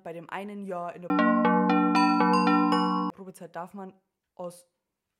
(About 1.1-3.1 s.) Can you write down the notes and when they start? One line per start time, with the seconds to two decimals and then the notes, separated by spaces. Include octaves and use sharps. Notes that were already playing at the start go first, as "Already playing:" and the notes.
Already playing: F#3 D4 C6
1.19 A#3
1.45 F#3
1.70 D4
1.95 D4 B5
2.20 F#3
2.33 C6
2.47 D4
2.72 F#3 C#6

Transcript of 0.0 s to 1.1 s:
bei dem einen, ja, in der